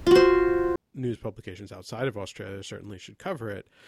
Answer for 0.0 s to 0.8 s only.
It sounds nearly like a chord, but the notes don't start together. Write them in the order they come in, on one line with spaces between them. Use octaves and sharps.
F4 F#4 C5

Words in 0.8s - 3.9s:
news publications outside of Australia certainly should cover it.